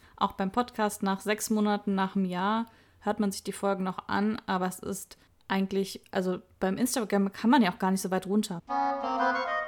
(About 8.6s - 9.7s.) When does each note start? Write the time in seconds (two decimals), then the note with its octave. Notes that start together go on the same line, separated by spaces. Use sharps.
8.69 B3 C#4
9.02 A#3 C4
9.19 B3 C4 B4 C5
9.34 F5 C#6
9.47 D#5